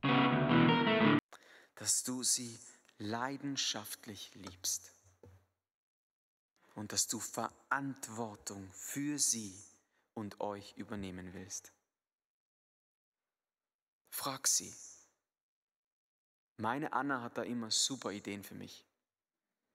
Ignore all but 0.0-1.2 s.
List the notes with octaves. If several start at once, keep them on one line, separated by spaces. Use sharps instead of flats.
C#3 B3
D2
B2 E3
A#4
A3
A2 D3